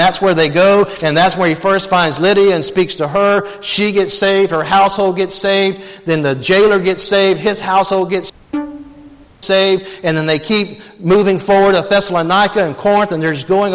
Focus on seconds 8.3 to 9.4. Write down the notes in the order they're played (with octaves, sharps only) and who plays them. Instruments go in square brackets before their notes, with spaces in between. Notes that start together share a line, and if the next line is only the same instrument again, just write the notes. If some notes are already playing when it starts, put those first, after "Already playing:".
[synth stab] C#4 D4